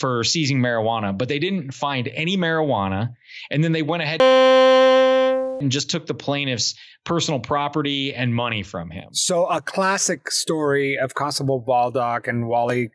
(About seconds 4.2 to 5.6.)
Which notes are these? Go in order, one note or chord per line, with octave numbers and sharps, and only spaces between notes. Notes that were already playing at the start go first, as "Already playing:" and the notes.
Already playing: C4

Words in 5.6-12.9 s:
and just took the plaintiff's personal property and money from him. So, a classic story of Constable Baldock and Wally